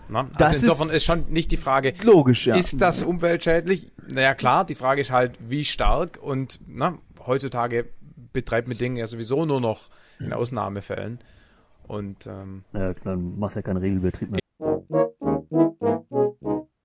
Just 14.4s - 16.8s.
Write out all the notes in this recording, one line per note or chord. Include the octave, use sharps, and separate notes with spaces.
F#1 F#2 D#3
D#3 A#3 E4 A#4 C#5
D#2 C#3 G#3 C#4
D#3 G#3 B3 E4
G#2 E3 A#3
B2 G#3 C#4 G#4
C#2 B2 G#3 D#4